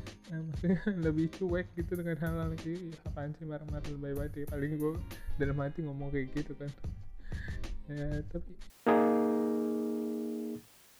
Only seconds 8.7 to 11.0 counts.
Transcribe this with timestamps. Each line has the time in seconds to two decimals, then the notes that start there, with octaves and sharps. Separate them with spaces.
8.87 A#3 D#4 G#4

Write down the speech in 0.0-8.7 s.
ya, maksudnya lebih cuek gitu dengan hal-hal kayak apaan sih marah-marah lebih banget ya. Paling gue dalam hati ngomong kayak gitu kan ya tapi